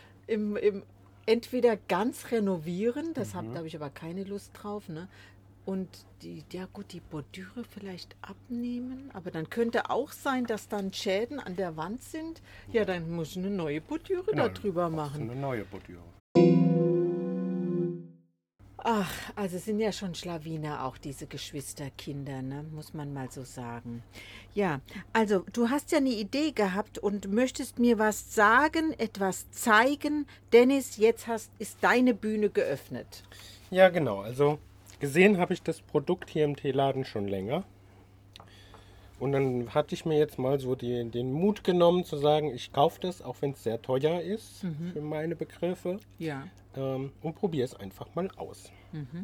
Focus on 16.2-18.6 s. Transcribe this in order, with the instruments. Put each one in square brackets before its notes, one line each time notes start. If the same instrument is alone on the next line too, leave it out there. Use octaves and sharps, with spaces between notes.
[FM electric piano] E3 F#3 C4 F4 B4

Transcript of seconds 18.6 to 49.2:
Ach, also es sind ja schon Schlawiner auch diese Geschwisterkinder, ne? muss man mal so sagen. Ja, also du hast ja eine Idee gehabt und möchtest mir was sagen, etwas zeigen. Dennis, jetzt hast, ist deine Bühne geöffnet. Ja, genau. Also gesehen habe ich das Produkt hier im Teeladen schon länger. Und dann hatte ich mir jetzt mal so die, den Mut genommen zu sagen, ich kaufe das, auch wenn es sehr teuer ist für meine Begriffe. Ja. ähm, und probiere es einfach mal aus.